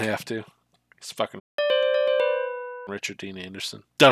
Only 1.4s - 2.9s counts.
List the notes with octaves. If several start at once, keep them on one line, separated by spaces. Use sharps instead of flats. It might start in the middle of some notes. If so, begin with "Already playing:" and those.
D5
C5
C5
D5
C5
B4